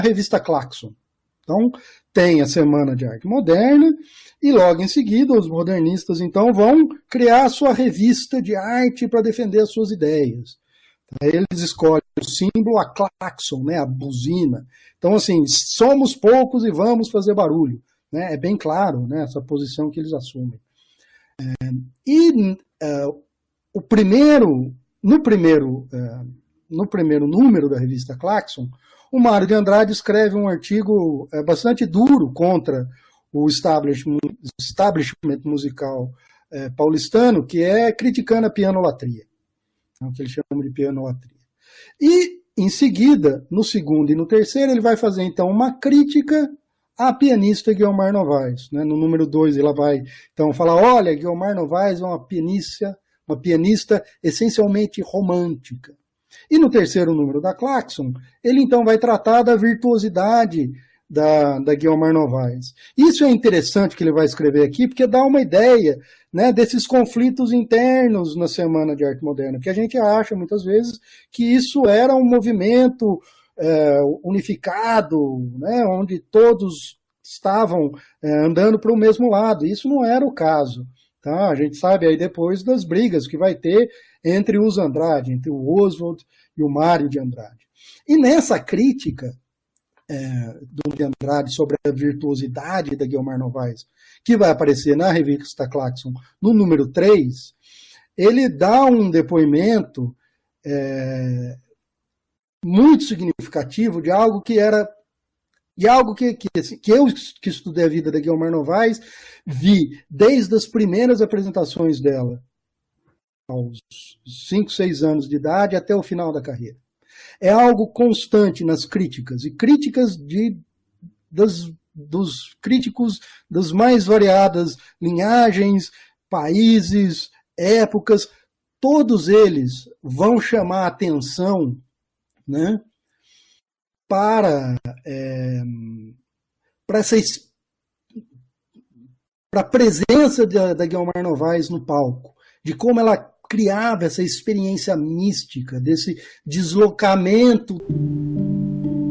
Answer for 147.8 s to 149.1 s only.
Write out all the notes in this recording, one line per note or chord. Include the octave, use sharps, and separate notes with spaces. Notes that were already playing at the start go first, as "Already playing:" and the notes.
Already playing: G4
D3
G3
D4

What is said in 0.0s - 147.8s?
revista Claxon. Então, tem a Semana de Arte Moderna e logo em seguida os modernistas então vão criar sua revista de arte para defender as suas ideias. Eles escolhem o símbolo, a claxon, né, a buzina. Então, assim, somos poucos e vamos fazer barulho. Né? É bem claro né, essa posição que eles assumem. É, e é, o primeiro, no primeiro, é, no primeiro número da revista Claxon, o Mário de Andrade escreve um artigo é, bastante duro contra o establishment, establishment musical é, paulistano, que é criticando a pianolatria, é o que ele chama de pianolatria. E, em seguida, no segundo e no terceiro, ele vai fazer, então, uma crítica à pianista Guilmar Novaes. Né? No número dois, ele vai, então, falar, olha, Guilmar Novaes é uma pianista, uma pianista essencialmente romântica. E no terceiro número da Claxon, ele então vai tratar da virtuosidade da, da Guilherme Novaes. Isso é interessante que ele vai escrever aqui, porque dá uma ideia né, desses conflitos internos na Semana de Arte Moderna, que a gente acha muitas vezes que isso era um movimento é, unificado, né, onde todos estavam é, andando para o mesmo lado. Isso não era o caso. Tá? A gente sabe aí depois das brigas que vai ter entre os Andrade, entre o Oswald e o Mário de Andrade. E nessa crítica, é, do de Andrade sobre a virtuosidade da Guilmar Novaes, que vai aparecer na revista Claxon no número 3, ele dá um depoimento é, muito significativo de algo que era de algo que, que, assim, que eu que estudei a vida da Guilmar Novaes vi desde as primeiras apresentações dela, aos 5, 6 anos de idade, até o final da carreira. É algo constante nas críticas, e críticas de, das, dos críticos das mais variadas linhagens, países, épocas, todos eles vão chamar atenção né, para, é, para essa para a presença da, da Guilmar Novaes no palco, de como ela criava essa experiência mística, desse deslocamento